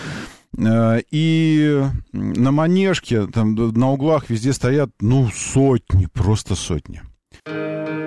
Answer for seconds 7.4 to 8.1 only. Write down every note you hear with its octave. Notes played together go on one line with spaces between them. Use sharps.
G#2 D#3
D#3